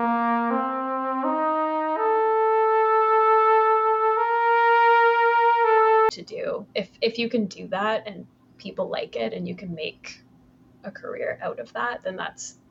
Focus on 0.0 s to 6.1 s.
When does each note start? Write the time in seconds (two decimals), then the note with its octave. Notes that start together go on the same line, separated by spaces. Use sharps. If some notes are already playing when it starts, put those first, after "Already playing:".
Already playing: A#3
0.51 C4
1.24 D#4
1.97 A4
4.17 A#4
5.64 A4